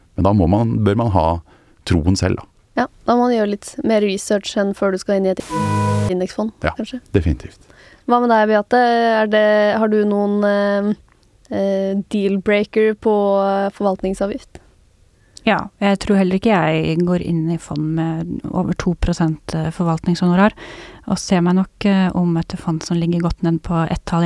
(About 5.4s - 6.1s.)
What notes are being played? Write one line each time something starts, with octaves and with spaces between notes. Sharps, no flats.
G#2 D#3 B4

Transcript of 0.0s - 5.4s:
Men da må man, bør man ha troen selv, da. Ja, da må man gjøre litt mer research enn før du skal inn i et